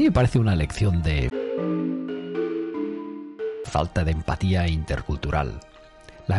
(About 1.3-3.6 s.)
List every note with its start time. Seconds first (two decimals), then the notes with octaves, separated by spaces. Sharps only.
1.31 C4 G#4 A#4 C5
1.58 F3 C4 D#4
2.08 G#4
2.35 E4 F4 A4
2.74 G#3 D4
3.39 A4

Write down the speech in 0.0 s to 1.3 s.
me parece una lección de